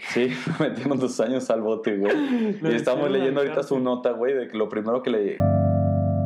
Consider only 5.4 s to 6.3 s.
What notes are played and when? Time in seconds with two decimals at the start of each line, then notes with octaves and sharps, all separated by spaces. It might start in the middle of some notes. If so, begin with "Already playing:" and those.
Already playing: G2 D3 F3 A3 C4 D5 E5 F5